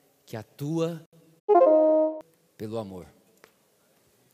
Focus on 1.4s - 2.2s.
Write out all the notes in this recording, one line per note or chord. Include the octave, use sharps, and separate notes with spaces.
G#4
F4
C5
D#4